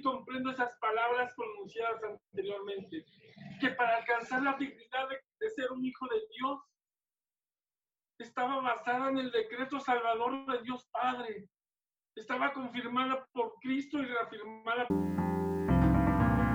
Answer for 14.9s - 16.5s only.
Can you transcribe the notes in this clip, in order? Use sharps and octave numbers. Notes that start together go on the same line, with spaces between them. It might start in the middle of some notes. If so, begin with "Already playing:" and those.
Already playing: F2 G3 D4 G4
F2
C2 G2 C3 F3 C4
G#2
G2
G2
A#2
A#2